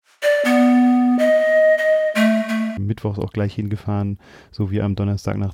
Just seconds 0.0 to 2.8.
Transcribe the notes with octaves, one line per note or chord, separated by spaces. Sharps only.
D5
B3
D#5
D#5
A3
A3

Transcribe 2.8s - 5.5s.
mittwochs auch gleich hingefahren, so wie am Donnerstag nach